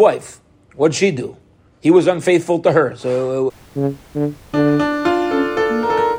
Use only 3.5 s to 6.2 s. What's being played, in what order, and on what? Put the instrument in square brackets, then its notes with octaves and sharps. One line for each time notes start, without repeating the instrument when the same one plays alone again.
[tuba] C#3
D3
[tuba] D3 [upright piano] D4
[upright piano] D4
F4
[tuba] C#4 [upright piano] A4
[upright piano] A4
[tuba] A#3
[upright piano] A#4
A4
A#4